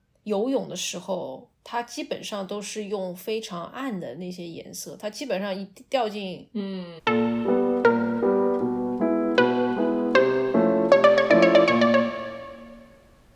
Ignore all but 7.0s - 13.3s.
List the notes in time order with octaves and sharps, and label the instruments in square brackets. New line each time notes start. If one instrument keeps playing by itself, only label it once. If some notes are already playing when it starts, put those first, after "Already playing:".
[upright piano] A#2 [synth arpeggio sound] A4
[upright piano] G3 B3
[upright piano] A#2 [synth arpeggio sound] A#4
[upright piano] G3 B3
B2
G#3 B3 E4
[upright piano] B2 [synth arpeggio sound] B4
[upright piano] G#3 B3 E4
[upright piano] C3 [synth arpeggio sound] C5
[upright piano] F3 A3 C#4 E4
[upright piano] C3 [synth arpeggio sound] C#5
[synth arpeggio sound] D5
C#5
[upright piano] F3 A3 C#4 E4 [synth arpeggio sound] D5
[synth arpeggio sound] C#5
D5
[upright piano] A#2 [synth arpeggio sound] C#5
[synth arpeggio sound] D5
C#5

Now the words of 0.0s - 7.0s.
游泳的时候。它基本上都是用非常暗的那些颜色，它基本上一掉进嗯。